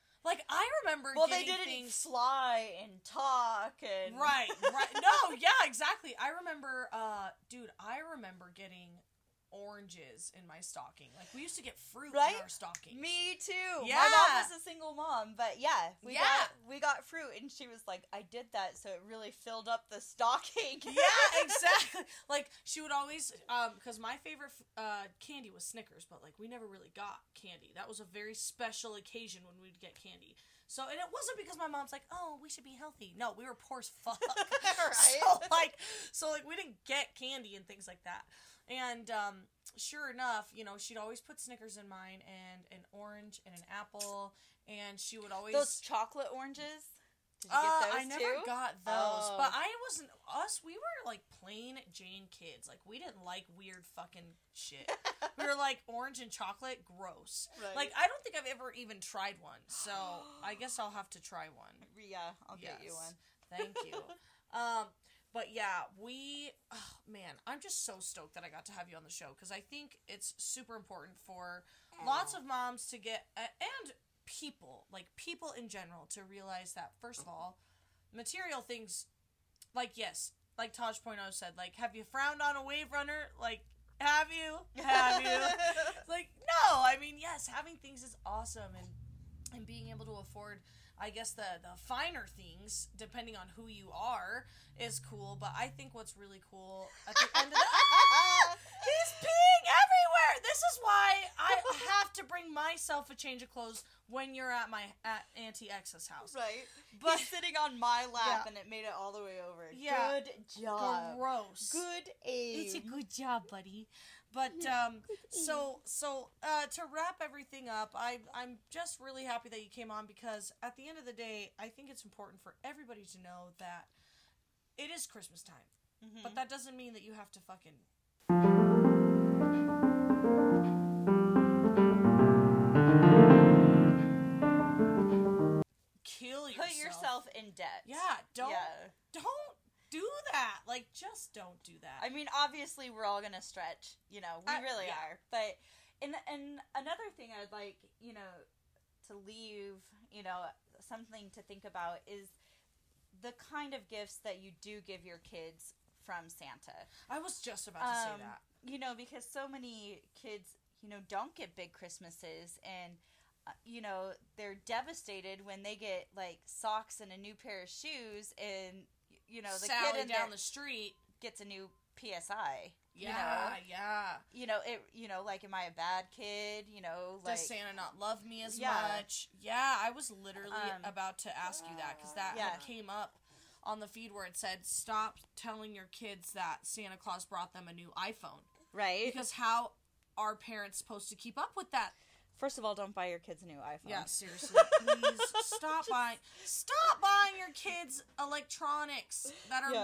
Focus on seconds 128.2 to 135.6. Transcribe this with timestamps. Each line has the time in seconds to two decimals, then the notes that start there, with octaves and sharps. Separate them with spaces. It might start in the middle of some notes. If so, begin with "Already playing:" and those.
128.29 F3
128.44 G3
128.58 A3
128.71 A#3
128.85 C4
129.41 D4
129.68 D4
129.83 C4
130.10 C4
130.24 A#3
130.38 D4
130.51 F3
131.07 G3
131.36 C4
131.63 A3
131.77 G3
131.91 G3
132.04 A#2
132.19 C3
132.75 D3
132.88 D#3
133.03 F3
133.11 A#3
133.16 A3
133.30 C4
134.42 D4
134.60 D4
134.79 A3
134.97 G3
135.12 G3
135.25 G3
135.39 D#3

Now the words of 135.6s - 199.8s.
kill yourself. Put yourself in debt. Yeah, don't Yeah. don't do that. Like, just don't do that. I mean, obviously, we're all gonna stretch. You know, we I- really yeah. are. But and and another thing I'd like you know to leave you know something to think about is the kind of gifts that you do give your kids from Santa. I was just about to say Um, that. You know, because so many kids, you know, don't get big Christmases and uh, you know, they're devastated when they get like socks and a new pair of shoes and you know, the Sally kid down there the street. gets a new PSI. Yeah, You know, yeah. you know, it you know, like am I a bad kid, you know, like Does Santa not love me as Yeah. much? Yeah, I was literally Um, about to ask you that because that Yeah. came up on the feed where it said, "Stop telling your kids that Santa Claus brought them a new iPhone." right? Because how are parents supposed to keep up with that? First of all, don't buy your kids a new iPhone. Yeah, seriously, please stop buying. Stop buying your kids electronics that are Yeah.